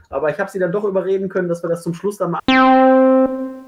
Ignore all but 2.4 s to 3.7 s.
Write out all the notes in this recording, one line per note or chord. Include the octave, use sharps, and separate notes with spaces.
C4